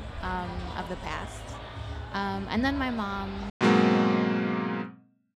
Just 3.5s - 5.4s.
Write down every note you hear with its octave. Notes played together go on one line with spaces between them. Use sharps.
G#2 B2 F#3 G#3 A#3 C4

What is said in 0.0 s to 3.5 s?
um, of the past. Um, and then my mom